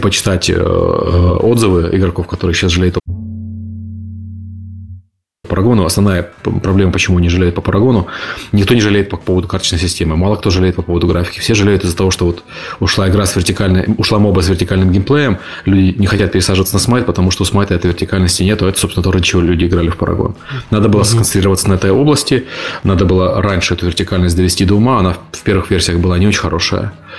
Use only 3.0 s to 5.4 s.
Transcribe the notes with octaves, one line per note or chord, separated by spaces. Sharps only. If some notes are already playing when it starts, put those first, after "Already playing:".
F#2 A3